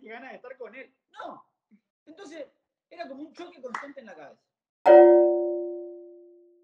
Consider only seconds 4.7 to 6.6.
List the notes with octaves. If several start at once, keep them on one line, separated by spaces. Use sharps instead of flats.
F4 C#5 D5 F#5 A#5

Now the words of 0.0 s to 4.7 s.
que ganas de estar con él. No. Entonces, era como un choque constante en la cabeza.